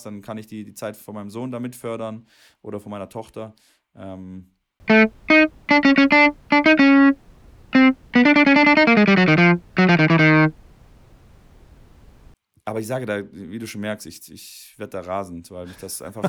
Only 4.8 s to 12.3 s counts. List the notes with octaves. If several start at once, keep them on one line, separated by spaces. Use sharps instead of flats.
A3
D#4
D4
C#4
C#4
D4
D4
D#4
C#4
C4
B3
D4
D4
C#4
D4
D4
D#4
A#3
G#3
G3
F#3
D#3
F3
F#3
F3
D#3
E3
D#3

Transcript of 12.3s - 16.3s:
aber ich sage da, wie du schon merkst, ich, ich werde da rasend, weil mich das einfach,